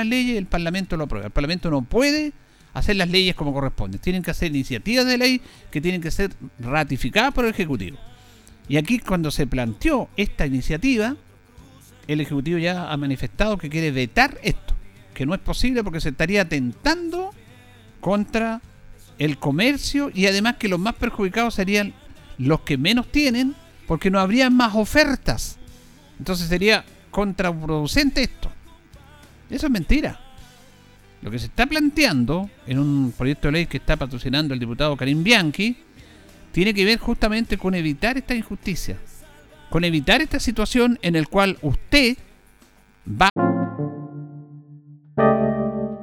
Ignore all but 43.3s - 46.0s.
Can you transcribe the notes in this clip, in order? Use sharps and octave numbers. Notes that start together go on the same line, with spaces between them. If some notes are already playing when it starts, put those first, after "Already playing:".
A2 F3 C4 C#4 F4
D3
C#2 G#3 A3 G4 D5 D#5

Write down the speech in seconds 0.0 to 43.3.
las leyes el Parlamento lo aprueba. El Parlamento no puede hacer las leyes como corresponde. Tienen que hacer iniciativas de ley que tienen que ser ratificadas por el Ejecutivo. Y aquí cuando se planteó esta iniciativa, el Ejecutivo ya ha manifestado que quiere vetar esto, que no es posible porque se estaría atentando contra el comercio y además que los más perjudicados serían los que menos tienen, porque no habría más ofertas. Entonces sería contraproducente esto. Eso es mentira. Lo que se está planteando en un proyecto de ley que está patrocinando el diputado Karim Bianchi tiene que ver justamente con evitar esta injusticia, con evitar esta situación en el cual usted va